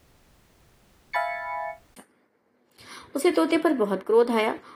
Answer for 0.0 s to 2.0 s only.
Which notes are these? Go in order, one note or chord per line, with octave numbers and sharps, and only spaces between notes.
E5 F5 G#5 B5 A6 C#7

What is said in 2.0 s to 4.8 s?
था। उसे तोते पर बहुत क्रोध आया